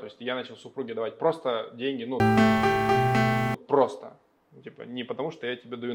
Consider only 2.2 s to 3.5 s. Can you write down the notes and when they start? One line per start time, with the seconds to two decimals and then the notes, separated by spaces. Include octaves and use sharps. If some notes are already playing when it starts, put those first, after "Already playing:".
Already playing: A2 G4
2.37 A3
2.63 G4
2.89 B2 G4
3.15 A3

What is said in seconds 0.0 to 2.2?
есть я начал супруге давать просто деньги, ну